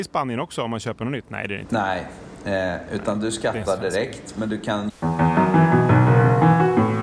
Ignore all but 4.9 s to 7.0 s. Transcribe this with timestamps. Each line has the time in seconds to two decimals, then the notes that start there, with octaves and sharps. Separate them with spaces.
5.02 E2
5.19 E2
5.37 F#2
5.54 E3
5.72 B2
5.89 B1
6.07 F#1
6.24 F#1
6.42 E3
6.60 F#4
6.77 A2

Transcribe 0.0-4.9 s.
i Spanien också om man köper något nytt? Nej, det är det inte. Nej, Eh, utan du skattar direkt men du kan